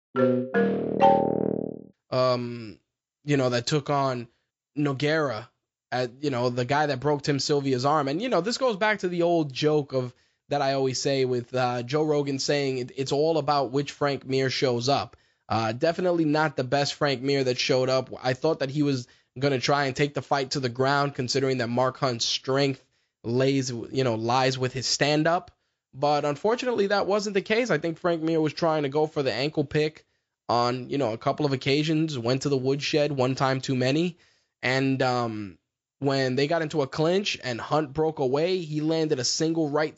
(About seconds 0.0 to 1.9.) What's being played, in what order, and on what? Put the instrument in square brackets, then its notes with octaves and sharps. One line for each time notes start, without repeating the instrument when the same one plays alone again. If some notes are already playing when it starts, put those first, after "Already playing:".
[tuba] B2 [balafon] G4 C5
[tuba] D#1 [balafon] G3 A#4
[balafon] C#5 G5 A5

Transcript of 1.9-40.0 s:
um, you know, that took on Nogueira, at, you know, the guy that broke Tim Sylvia's arm. And, you know, this goes back to the old joke of that I always say with uh, Joe Rogan saying it, it's all about which Frank Mir shows up. Uh, definitely not the best Frank Mir that showed up. I thought that he was going to try and take the fight to the ground, considering that Mark Hunt's strength lays, you know, lies with his stand up. But unfortunately, that wasn't the case. I think Frank Mir was trying to go for the ankle pick on, you know, a couple of occasions, went to the woodshed one time too many. And um, when they got into a clinch and Hunt broke away, he landed a single right